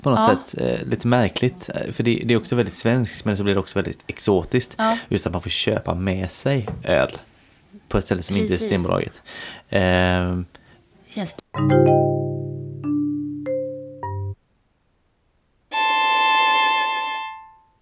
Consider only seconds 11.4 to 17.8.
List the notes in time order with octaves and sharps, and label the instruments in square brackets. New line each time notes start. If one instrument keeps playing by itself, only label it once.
[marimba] G#2 C#3 G3 D#4
F4 G4 C5 G5
D#5 G5
D4
C5
G2
[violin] A5 C6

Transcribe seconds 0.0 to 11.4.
på något Ja. sätt. Eh, lite märkligt, eh, för det, det är också väldigt svenskt men så blir det också väldigt exotiskt. Ja. Just att man får köpa med sig öl på ett ställe som inte är Precis. Systembolaget. Ehm, känns